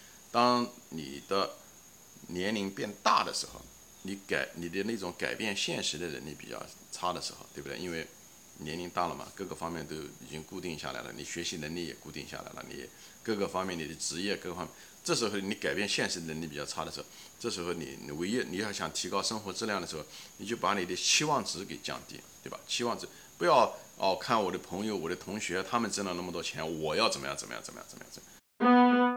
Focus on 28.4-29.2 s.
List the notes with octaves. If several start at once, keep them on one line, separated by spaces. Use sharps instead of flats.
B3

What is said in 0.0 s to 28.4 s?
当你的年龄变大的时候，你改你的那种改变现实的能力比较差的时候，对不对？因为年龄大了嘛，各个方面都已经固定下来了，你学习能力也固定下来了，你各个方面你的职业各方面。这时候你改变现实能力比较差的时候，这时候你你唯一你要想提高生活质量的时候，你就把你的期望值给降低，对吧？期望值不要哦，看我的朋友、我的同学他们挣了那么多钱，我要怎么样怎么样怎么样怎么样？